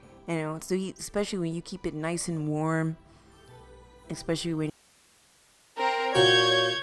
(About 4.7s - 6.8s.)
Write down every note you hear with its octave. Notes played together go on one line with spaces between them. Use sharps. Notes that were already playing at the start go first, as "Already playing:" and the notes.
C4 A#4
A#2 F#4 C#5 G6 G#6